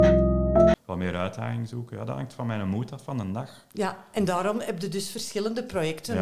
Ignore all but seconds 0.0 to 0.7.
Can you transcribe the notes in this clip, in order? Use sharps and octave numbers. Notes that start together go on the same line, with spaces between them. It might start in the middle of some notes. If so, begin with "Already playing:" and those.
Already playing: C2 C3 F3 D#5
F3 A3 E5